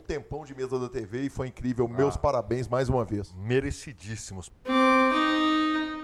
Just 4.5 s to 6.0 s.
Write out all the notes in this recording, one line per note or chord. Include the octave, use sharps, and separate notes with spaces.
C4 D6
D#4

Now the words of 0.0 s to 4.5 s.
um tempão de mesa da TV e foi incrível. Ah, Meus parabéns mais uma vez. Merecidíssimos